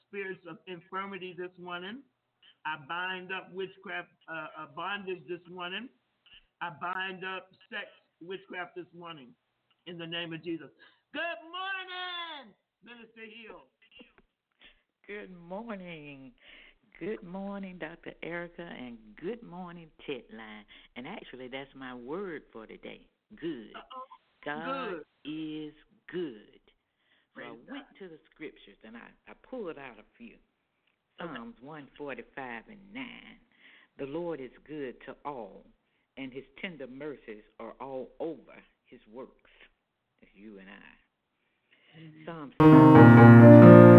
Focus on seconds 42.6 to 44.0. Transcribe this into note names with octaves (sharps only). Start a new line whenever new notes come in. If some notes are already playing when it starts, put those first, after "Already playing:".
Already playing: D#3
C3
A#2
A#2
D4
F3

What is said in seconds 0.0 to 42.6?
spirits of infirmity this morning. I bind up witchcraft uh, uh, bondage this morning. I bind up sex witchcraft this morning in the name of Jesus. Good morning, Minister Hill. Good morning. Good morning, Dr. Erica, and good morning, Tedline. And actually, that's my word for today. Good. God Good. is good. So I went God. to the scriptures and I, I pulled out a few. Psalms 145 and 9. The Lord is good to all, and his tender mercies are all over his works. That's you and I. Mm-hmm. Psalms